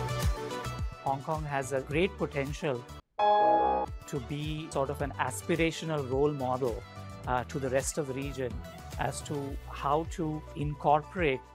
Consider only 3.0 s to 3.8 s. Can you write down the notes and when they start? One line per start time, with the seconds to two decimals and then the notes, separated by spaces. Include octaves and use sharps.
3.19 G#3 G#5
3.39 C2
3.59 C2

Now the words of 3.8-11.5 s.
to be sort of an aspirational role model to the rest of the region as to how to incorporate